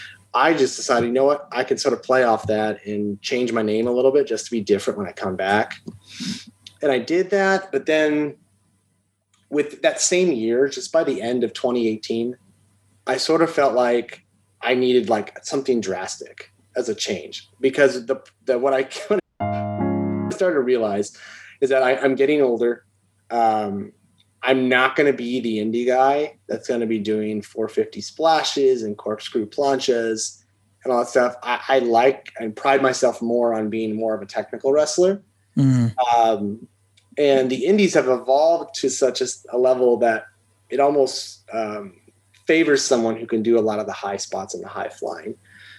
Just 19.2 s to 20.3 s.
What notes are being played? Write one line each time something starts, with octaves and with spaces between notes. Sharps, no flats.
G#2 F5
F3 G#3 C#4